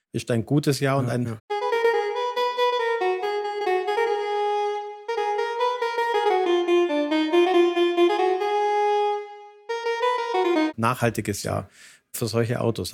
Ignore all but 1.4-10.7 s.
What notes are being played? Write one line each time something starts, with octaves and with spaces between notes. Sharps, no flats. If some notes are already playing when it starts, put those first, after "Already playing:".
G#4
B4
A#4
A#4
G#4
B4
B4
B4
B4
A#4
F#4
G#4
G#4
G#4
F#4
G#4
A#4
G#4
A#4
G#4
A#4
B4
A#4
A#4
G#4
G#4
F#4
F4
F4
D4
D#4
F4
F#4
F4
F4
F4
G#4
F#4
G#4
A#4
A#4
B4
A#4
F#4
F4
D#4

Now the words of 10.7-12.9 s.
nachhaltiges Jahr für solche Autos.